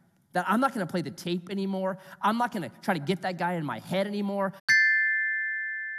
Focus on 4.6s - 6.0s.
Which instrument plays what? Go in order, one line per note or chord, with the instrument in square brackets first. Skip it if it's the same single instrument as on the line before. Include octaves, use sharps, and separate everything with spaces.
[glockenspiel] G6 A6 C7